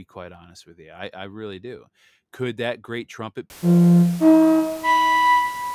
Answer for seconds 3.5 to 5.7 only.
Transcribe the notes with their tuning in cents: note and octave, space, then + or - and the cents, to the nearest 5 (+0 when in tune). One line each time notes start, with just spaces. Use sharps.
F3 -10
D#4 +40
B5 -5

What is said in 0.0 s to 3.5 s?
quite honest with you. I, I really do. Could that great trumpet